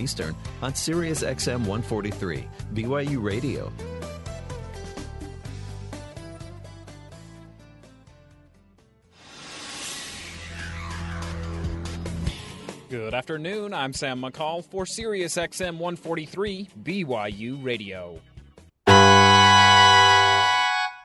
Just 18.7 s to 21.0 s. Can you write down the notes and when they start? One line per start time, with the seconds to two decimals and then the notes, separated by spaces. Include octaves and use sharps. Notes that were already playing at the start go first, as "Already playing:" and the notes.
18.87 G2 F#5 G#5 B5 C#6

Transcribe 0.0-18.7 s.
Eastern on Sirius XM 143, BYU Radio. Good afternoon. I'm Sam McCall for Sirius XM 143 BYU Radio.